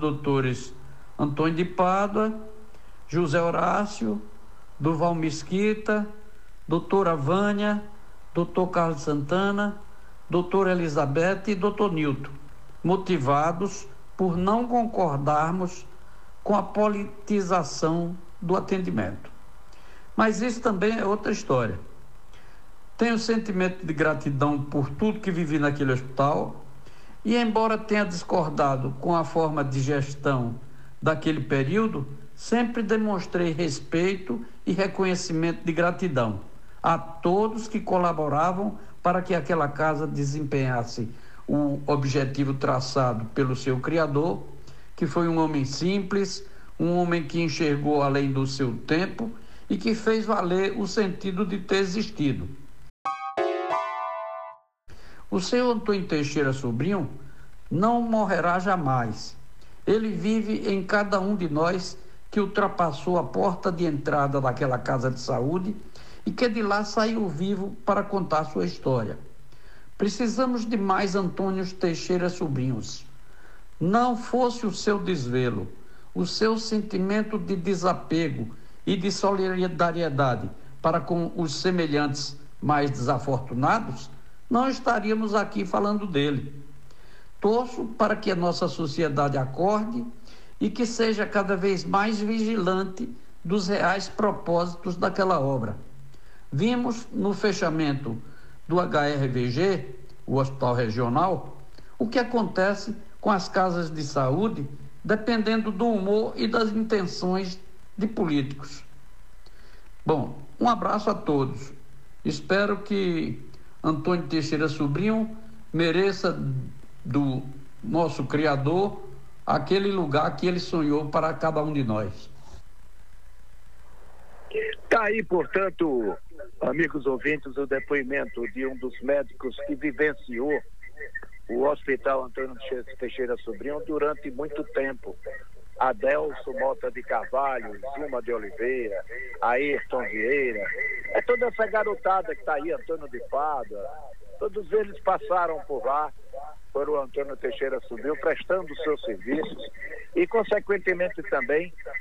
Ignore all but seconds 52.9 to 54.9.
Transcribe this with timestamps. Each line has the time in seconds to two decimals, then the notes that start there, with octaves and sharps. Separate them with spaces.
53.05 G5 C#6 D#6
53.37 F4 F#4 G#4 C#5 E5 F#5
53.70 E5 F#5 A5 B5 C6 D6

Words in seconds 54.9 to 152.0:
O senhor Antônio Teixeira Sobrinho não morrerá jamais. Ele vive em cada um de nós que ultrapassou a porta de entrada daquela casa de saúde e que de lá saiu vivo para contar sua história. Precisamos de mais Antônio Teixeira Sobrinhos. Não fosse o seu desvelo, o seu sentimento de desapego e de solidariedade para com os semelhantes mais desafortunados, não estaríamos aqui falando dele. Torço para que a nossa sociedade acorde e que seja cada vez mais vigilante dos reais propósitos daquela obra. Vimos no fechamento do HRVG, o Hospital Regional, o que acontece com as casas de saúde, dependendo do humor e das intenções de políticos. Bom, um abraço a todos. Espero que Antônio Teixeira Sobrinho mereça do nosso Criador aquele lugar que ele sonhou para cada um de nós. Está aí, portanto, amigos ouvintes, o depoimento de um dos médicos que vivenciou o Hospital Antônio Teixeira Sobrinho durante muito tempo. Adelso Mota de Carvalho, Zuma de Oliveira, Ayrton Vieira, é toda essa garotada que está aí, Antônio de Pada, todos eles passaram por lá o Antônio Teixeira subiu, prestando seus serviços e, consequentemente, também